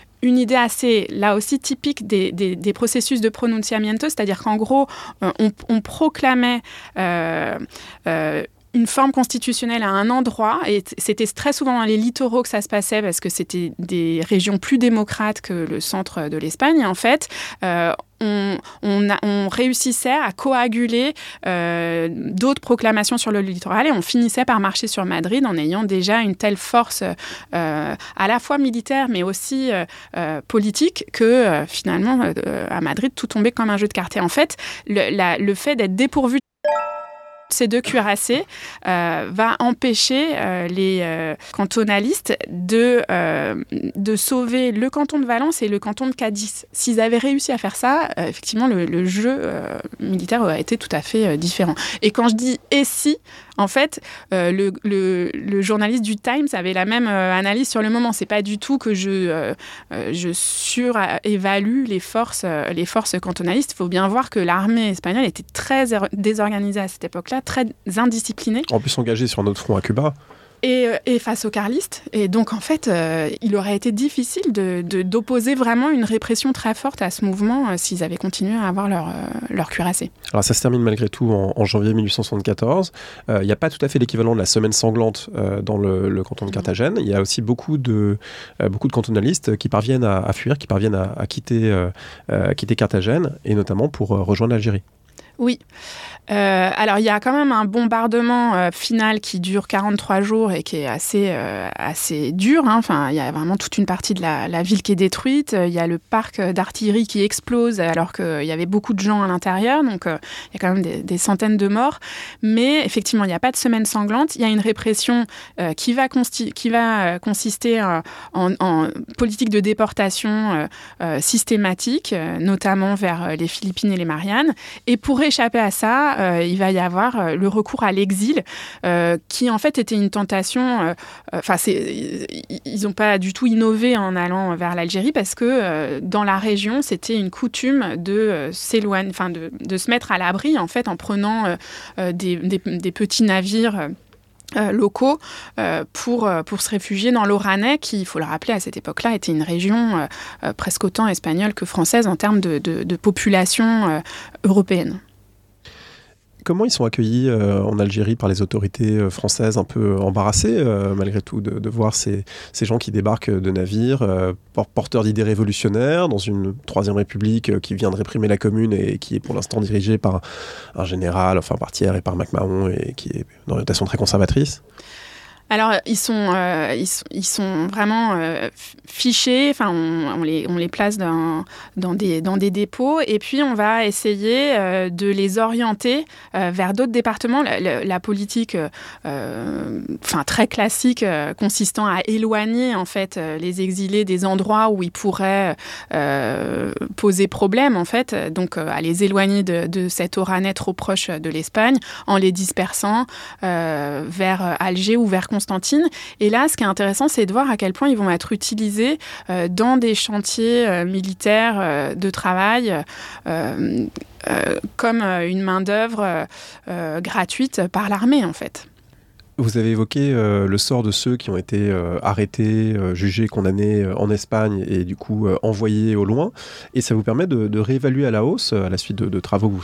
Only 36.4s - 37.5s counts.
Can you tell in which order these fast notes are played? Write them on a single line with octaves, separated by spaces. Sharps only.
D5 A5 F5 E6 A#5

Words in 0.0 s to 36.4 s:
une idée assez, là aussi, typique des, des, processus de pronunciamiento, c'est-à-dire qu'en gros, euh, on, proclamait euh, euh, une forme constitutionnelle à un endroit, et c'était très souvent dans les littoraux que ça se passait, parce que c'était des régions plus démocrates que le centre de l'Espagne, en fait, on, réussissait à coaguler euh, d'autres proclamations sur le littoral et on finissait par marcher sur Madrid en ayant déjà une telle force euh, à la fois militaire mais aussi euh, politique que finalement à Madrid tout tombait comme un jeu de cartes. Et en fait, le, fait d'être dépourvu